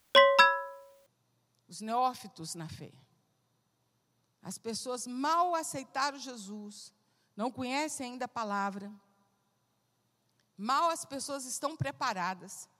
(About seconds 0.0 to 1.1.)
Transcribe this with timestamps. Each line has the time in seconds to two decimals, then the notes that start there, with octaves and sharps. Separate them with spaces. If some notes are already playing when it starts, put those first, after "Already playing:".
0.15 C#5 C6 B6
0.39 B5 E6 G#6